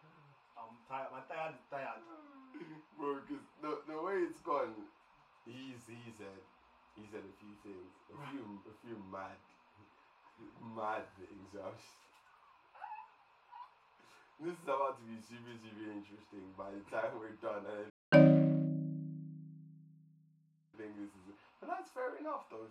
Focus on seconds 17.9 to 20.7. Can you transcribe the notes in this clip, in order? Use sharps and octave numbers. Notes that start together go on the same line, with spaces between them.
D#3 F#3 C4 D#4 C#5 D5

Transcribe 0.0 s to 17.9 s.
I'm tired. My tired is tired. Bro, because the, the way it's gone, he's, he said, he said a few things, a few, a few mad, mad things. I was- This is about to be super, super interesting by the time we're done, and I